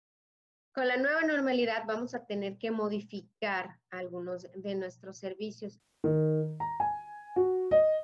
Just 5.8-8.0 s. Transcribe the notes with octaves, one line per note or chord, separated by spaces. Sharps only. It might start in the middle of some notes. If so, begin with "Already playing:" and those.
D#3
A#5
G#5
F#4
D#5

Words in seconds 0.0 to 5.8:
Con la nueva normalidad vamos a tener que modificar algunos de nuestros servicios.